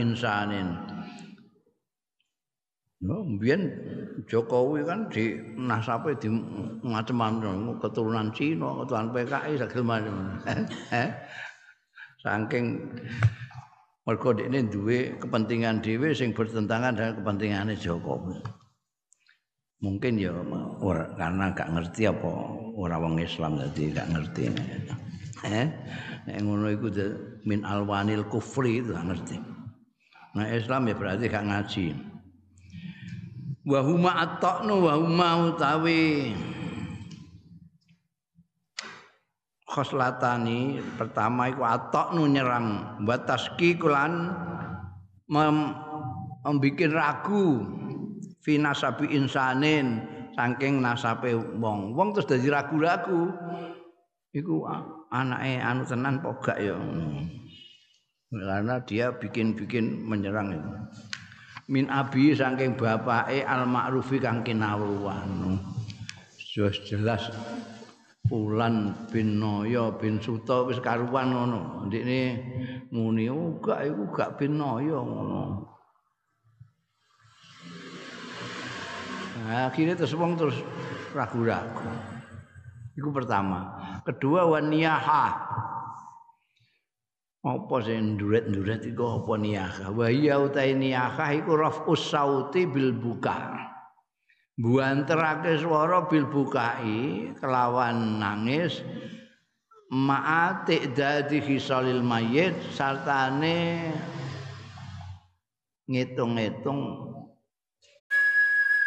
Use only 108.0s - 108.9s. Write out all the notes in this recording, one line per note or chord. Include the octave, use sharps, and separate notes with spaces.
G#6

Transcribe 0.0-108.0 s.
insanin. No, biyen Jokowi kan di nasape di macam-macam keturunan Cina, keturunan PKI segala macam. Saking mergo dekne duwe kepentingan dhewe sing bertentangan dengan kepentingane Jokowi. Mungkin ya ora karena gak ngerti apa ora wong Islam dadi gak ngerti. Eh? Nek ngono iku min alwanil kufri itu gak ngerti. Nah Islam ya berarti gak ngaji wa huma ataqnu wa huma utawi khoslatani pertama iku ataqnu nyerang. Bataski kulan membikin ragu. Fi nasabi insanin saking nasabe wong. Wong terus dadi ragu-ragu. Iku anake anu tenan pogak ya. Karena dia bikin-bikin menyerang itu. Min abi saking bapake al ma'rufi kang kinawruan. Jelas Fulan bin Noyo bin Suto wis karuan ngono. Ndikne muni uga oh, iku gak bin Noyo ngono. Nah, akhirnya terus wong terus ragu-ragu. Iku pertama. Kedua waniyaha apa sing nduret-nduret iku apa niyakah wa iya utai niyakah iku raf'us sauti bil buka buanterake swara bil bukai kelawan nangis ma'ati dadi hisalil mayit sartane ngitung-ngitung